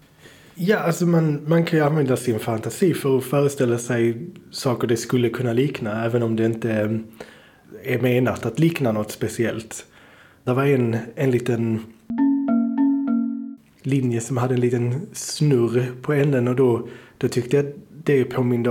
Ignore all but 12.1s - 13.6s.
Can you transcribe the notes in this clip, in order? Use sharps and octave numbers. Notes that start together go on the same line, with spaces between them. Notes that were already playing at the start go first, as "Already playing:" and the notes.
Already playing: A#3
C#4
A#3
C#4
A#3